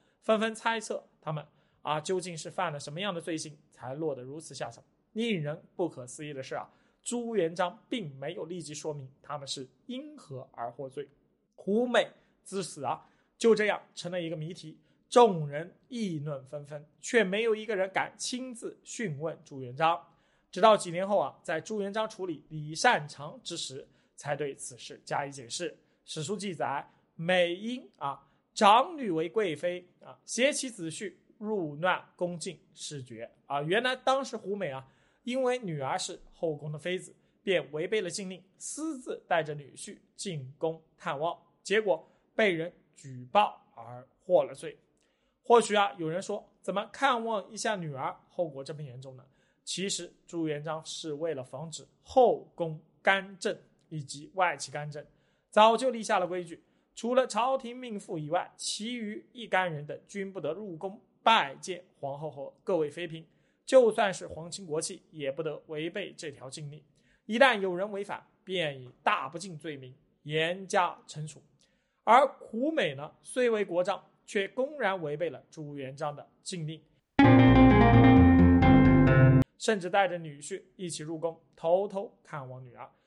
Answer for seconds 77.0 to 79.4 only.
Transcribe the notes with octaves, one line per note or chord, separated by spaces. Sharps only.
C#4
A#2 C4
C4
A#1
C4
A#1 G#3
A#3
A#2 C4
C4
F2
F2
G1 C4
G1
C3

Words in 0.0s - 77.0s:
纷纷猜测他们啊究竟是犯了什么样的罪行，才落得如此下场。令人不可思议的是啊。朱元璋并没有立即说明他们是因何而获罪，胡美之死啊，就这样成了一个谜题，众人议论纷纷，却没有一个人敢亲自讯问朱元璋。直到几年后啊，在朱元璋处理李善长之时，才对此事加以解释。史书记载，美英啊长女为贵妃啊，携其子婿入乱宫禁，失爵啊。原来当时胡美啊。因为女儿是后宫的妃子，便违背了禁令，私自带着女婿进宫探望，结果被人举报而获了罪。或许啊，有人说，怎么看望一下女儿，后果这么严重呢？其实朱元璋是为了防止后宫干政以及外戚干政，早就立下了规矩，除了朝廷命妇以外，其余一干人等均不得入宫拜见皇后和各位妃嫔。就算是皇亲国戚，也不得违背这条禁令。一旦有人违反，便以大不敬罪名严加惩处。而胡美呢，虽为国丈，却公然违背了朱元璋的禁令，